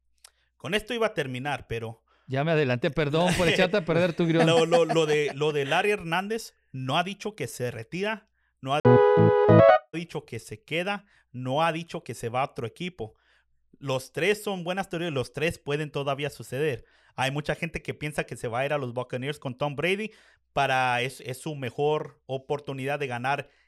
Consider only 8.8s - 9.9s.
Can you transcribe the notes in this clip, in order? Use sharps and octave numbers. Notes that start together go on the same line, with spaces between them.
B2 G#4 B4
A2 E3
A2 E3 B4 D#5
C#5 E5
D#5 F#5